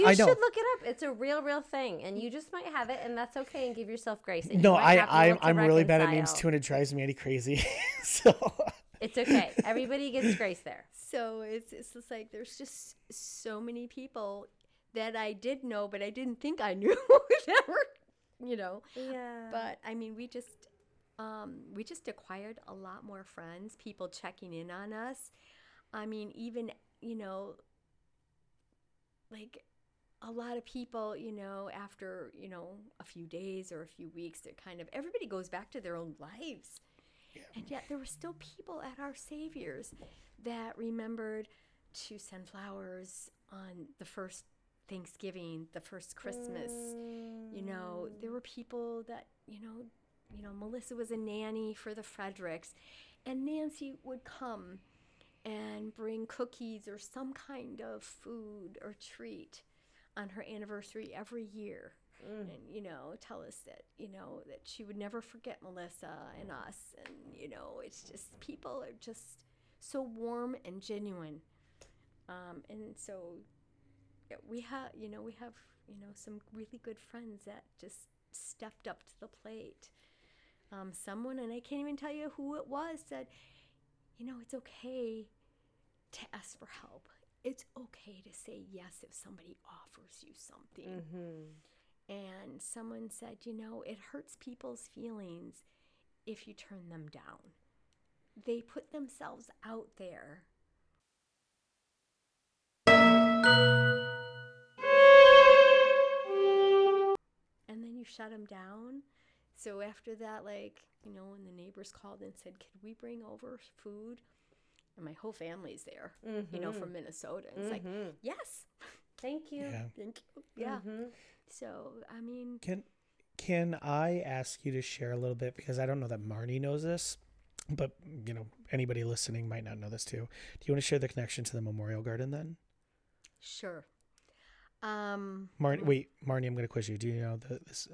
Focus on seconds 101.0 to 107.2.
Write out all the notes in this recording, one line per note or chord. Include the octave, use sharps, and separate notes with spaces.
A#3 E5
B2 B4 A#5 F#6 F#7
C5 C#5
G4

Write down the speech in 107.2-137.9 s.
and then you shut them down. So after that, like, you know, when the neighbors called and said, could we bring over food? And my whole family's there, you know, from mm-hmm. Minnesota. And it's like, mm-hmm. yes, Thank you. yeah. thank you. Mm-hmm. Yeah. So, I mean, Can can I ask you to share a little bit because I don't know that Marnie knows this, but you know anybody listening might not know this too. Do you want to share the connection to the Memorial Garden then? sure. Um, Marnie, wait, Marnie, I'm going to quiz you. Do you know the, this?